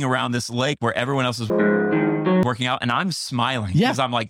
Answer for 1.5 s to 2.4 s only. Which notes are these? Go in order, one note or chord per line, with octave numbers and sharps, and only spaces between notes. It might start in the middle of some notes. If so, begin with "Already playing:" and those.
Already playing: F3 G#3
G#2
D#3
F#3